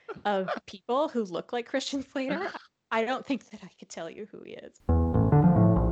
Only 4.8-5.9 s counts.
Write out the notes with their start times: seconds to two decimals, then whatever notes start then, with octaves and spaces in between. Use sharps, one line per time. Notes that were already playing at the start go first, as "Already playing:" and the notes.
4.89 E2
5.14 A1
5.32 D3
5.44 F3
5.56 A2
5.76 A#1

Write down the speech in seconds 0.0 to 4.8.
of people who look like Christian Slater, I don't think that I could tell you who he is.